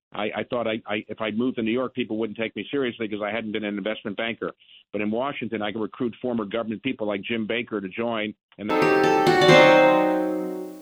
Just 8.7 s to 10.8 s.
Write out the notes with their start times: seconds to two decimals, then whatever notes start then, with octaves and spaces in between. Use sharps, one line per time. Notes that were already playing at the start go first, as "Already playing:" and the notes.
Already playing: F#3 C4 D#4 A4
8.82 G4
9.04 A4
9.27 F#4
9.41 D5
9.48 F#3 C4 D#4 C5